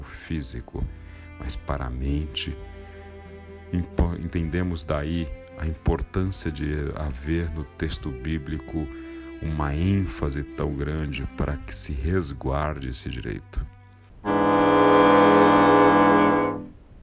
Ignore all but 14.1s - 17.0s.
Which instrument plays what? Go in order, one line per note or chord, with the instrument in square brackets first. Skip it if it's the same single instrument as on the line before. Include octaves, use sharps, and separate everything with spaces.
[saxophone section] G#2 E3 G#3 B3 D4